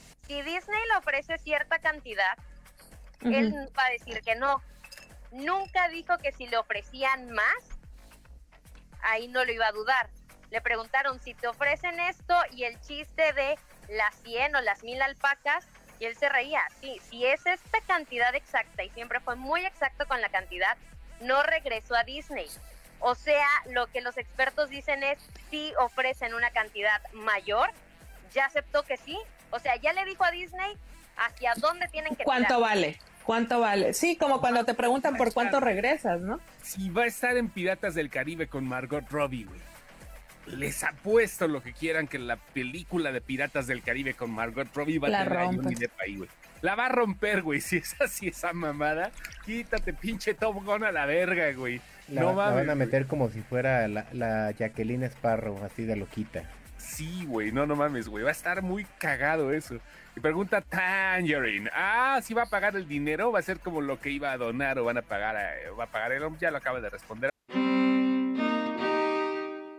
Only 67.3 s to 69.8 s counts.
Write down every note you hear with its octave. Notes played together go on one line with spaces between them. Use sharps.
G3 C4
A#3 D#4
D#4 G4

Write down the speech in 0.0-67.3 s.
Si Disney le ofrece cierta cantidad, él va a decir que no. Nunca dijo que si le ofrecían más, ahí no lo iba a dudar. Le preguntaron si te ofrecen esto y el chiste de las 100 o las 1000 alpacas, y él se reía. Sí, si es esta cantidad exacta, y siempre fue muy exacto con la cantidad, no regresó a Disney. O sea, lo que los expertos dicen es, si ofrecen una cantidad mayor, ya aceptó que sí. O sea, ya le dijo a Disney hacia dónde tienen que ¿Cuánto tirar. vale? ¿Cuánto vale? Sí, como cuando te preguntan por cuánto regresas, ¿no? Si va a estar en Piratas del Caribe con Margot Robbie, güey. Les apuesto lo que quieran que la película de Piratas del Caribe con Margot Robbie va La a tener a. Johnny Depp ahí, güey. La va a romper, güey. Si es así esa mamada, quítate pinche Top Gun a la verga, güey. La, no la mames. van a güey. meter como si fuera la, la Jacqueline Sparrow, así de loquita. Sí, güey, no, no mames, güey. Va a estar muy cagado eso. Y pregunta Tangerine. Ah, si va a pagar el dinero, va a ser como lo que iba a donar o van a pagar, eh, va a pagar el Ya lo acaba de responder